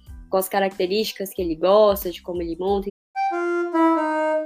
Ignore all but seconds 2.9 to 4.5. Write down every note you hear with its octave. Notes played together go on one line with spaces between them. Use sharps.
G5
F4
E4
D#4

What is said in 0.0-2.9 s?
com as características que ele gosta, de como ele monta.